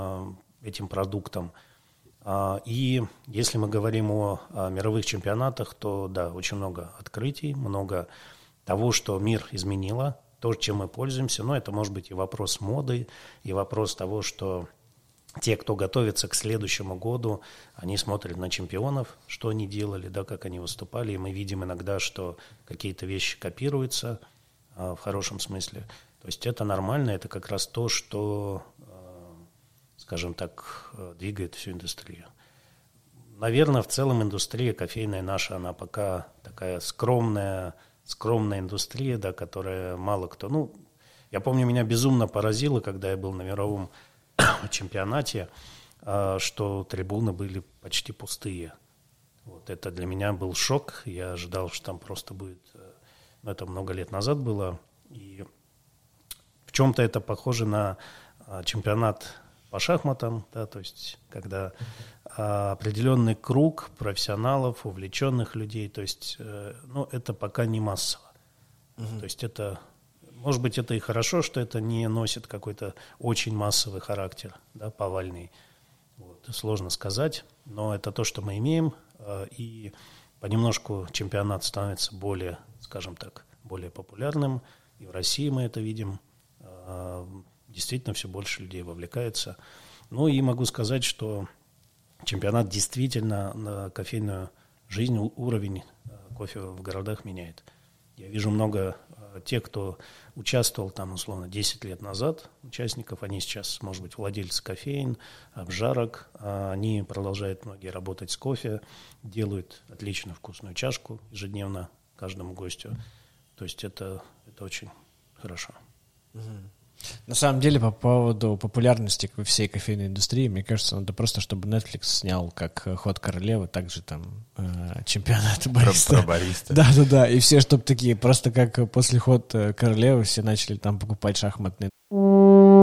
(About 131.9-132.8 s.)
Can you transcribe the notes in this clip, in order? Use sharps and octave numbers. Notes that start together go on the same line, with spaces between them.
G3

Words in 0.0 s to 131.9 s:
этим продуктом– и если мы говорим о, мировых чемпионатах, то да, очень много открытий, много того, что мир изменило, то, чем мы пользуемся. Но это может быть и вопрос моды, и вопрос того, что те, кто готовится к следующему году, они смотрят на чемпионов, что они делали, да, как они выступали, и мы видим иногда, что какие-то вещи копируются а, в хорошем смысле. То есть это нормально, это как раз то, что, скажем так, двигает всю индустрию. Наверное, в целом индустрия кофейная наша, она пока такая скромная, скромная индустрия, да, которая мало кто... Ну, я помню, меня безумно поразило, когда я был на мировом чемпионате, а, что трибуны были почти пустые. Вот это для меня был шок. Я ожидал, что там просто будет... Э, ну, это много лет назад было. И в чем-то это похоже на а, чемпионат по шахматам, да, то есть когда определенный круг профессионалов, увлеченных людей, то есть, э, ну, это пока не массово. Угу. То есть это может быть, это и хорошо, что это не носит какой-то очень массовый характер, да, повальный. Вот, сложно сказать, но это то, что мы имеем, э, и понемножку чемпионат становится более, скажем так, более популярным, и в России мы это видим. Э, действительно, все больше людей вовлекается. Ну и могу сказать, что чемпионат действительно на кофейную жизнь, уровень э, кофе в городах меняет. Я вижу много тех, кто участвовал там, условно, 10 лет назад, участников, они сейчас, может быть, владельцы кофеин, обжарок, а они продолжают многие работать с кофе, делают отлично вкусную чашку ежедневно каждому гостю. То есть это, это очень хорошо. Угу. На самом деле, по поводу популярности всей кофейной индустрии, мне кажется, надо просто, чтобы Netflix снял как ход королевы, также там э, чемпионат бариста. Про, про бариста. Да, да, да. И все, чтобы такие, просто как после ход э, королевы все начали там покупать шахматные